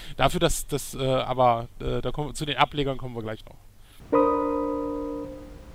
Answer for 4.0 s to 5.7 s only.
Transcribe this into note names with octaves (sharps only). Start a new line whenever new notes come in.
D4 A#4 C5 B5 D#6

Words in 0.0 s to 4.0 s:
Dafür, dass das, äh, aber äh, da kommen zu den Ablegern kommen wir gleich noch.